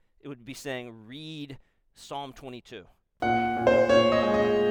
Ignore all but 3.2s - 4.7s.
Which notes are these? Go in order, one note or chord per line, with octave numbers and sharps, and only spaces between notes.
A#2 F#5
A#2
C5
A#2 C#5
D#5
G#3
D#5